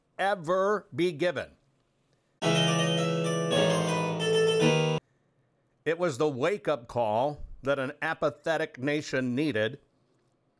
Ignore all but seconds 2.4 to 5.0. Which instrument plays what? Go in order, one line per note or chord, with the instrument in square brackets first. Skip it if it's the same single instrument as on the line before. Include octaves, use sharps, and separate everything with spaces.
[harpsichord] C#2 C#3 E3 E5
D#5
D5
D#5
E5
D5
A1 G#2 D#3 C#5
C5
B4
A4
A4
A4
D#2 D#3 B4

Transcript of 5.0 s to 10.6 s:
It was the wake up call that an apathetic nation needed